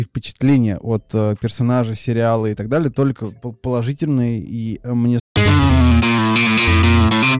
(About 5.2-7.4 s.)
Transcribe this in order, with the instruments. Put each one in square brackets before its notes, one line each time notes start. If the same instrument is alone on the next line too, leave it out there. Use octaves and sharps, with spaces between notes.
[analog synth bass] G#2 [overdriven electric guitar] G#3
[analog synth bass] G2 [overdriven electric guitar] D3
[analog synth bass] F#2
[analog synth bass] F2 [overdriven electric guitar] C#3
[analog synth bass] E2 [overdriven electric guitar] C3
[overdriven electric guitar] B2
A#2
A#2
A2
A#2
A2
A#2
[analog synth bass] F2 [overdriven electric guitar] A2
[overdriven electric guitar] A#2
A2
A2
C3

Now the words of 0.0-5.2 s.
впечатления от э, персонажа сериала и так далее, только положительные, и э, мне